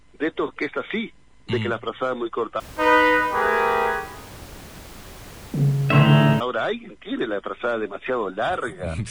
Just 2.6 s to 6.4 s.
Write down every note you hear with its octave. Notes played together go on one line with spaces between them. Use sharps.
D#4 B4
A3 G4 G#4 A#4 B4
C#3
A2 D3 E3 G#3 D#4 E5 C6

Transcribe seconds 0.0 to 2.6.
de esto que es así, de que la frazada es muy corta.